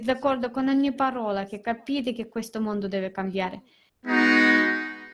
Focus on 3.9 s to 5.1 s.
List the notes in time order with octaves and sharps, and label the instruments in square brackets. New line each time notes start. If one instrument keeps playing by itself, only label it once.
[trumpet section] G#3 B3 D#4 F#4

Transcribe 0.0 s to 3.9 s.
d'accordo con ogni parola, che capite che questo mondo deve cambiare.